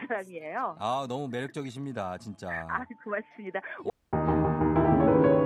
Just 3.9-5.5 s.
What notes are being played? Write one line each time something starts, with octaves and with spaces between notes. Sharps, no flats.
D#2 D#4
D#2
D#4
D#2
D#2
D#2 E4
G4
C#3
C#5
D#3 B4
C#5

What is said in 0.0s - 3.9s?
사람이에요. 아 너무 매력적이십니다, 진짜. 아 고맙습니다. 예.